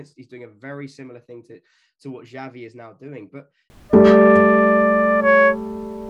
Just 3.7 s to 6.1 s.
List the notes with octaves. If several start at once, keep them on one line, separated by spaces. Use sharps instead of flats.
G3 A3 D5
C#5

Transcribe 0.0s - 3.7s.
It's, he's doing a very similar thing to to what Xavi is now doing, but